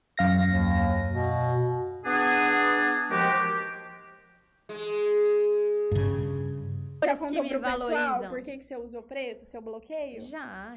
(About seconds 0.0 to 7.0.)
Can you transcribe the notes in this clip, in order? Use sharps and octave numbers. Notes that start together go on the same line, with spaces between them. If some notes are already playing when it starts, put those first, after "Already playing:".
F#2 F5 A#6
D#2
B2
B3 D4 G#4
D#2 F3 G#3 F#4 G4
G#3
G2 C#3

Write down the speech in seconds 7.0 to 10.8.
Cores que contou me pro pessoal valorizam. por que, que você usou preto, seu bloqueio? Já,